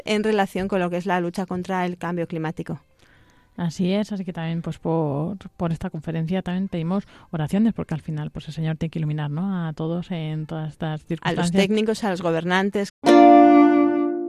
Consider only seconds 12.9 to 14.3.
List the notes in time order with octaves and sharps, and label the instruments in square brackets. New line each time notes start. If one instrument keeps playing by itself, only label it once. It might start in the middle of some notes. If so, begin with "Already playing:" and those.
[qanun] A#3 F4 D5 [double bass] D4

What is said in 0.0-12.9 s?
en relación con lo que es la lucha contra el cambio climático. Así es, así que también pues por, por esta conferencia también pedimos oraciones porque al final pues el Señor tiene que iluminar ¿no? a todos en todas estas A circunstancias. los técnicos, a los gobernantes,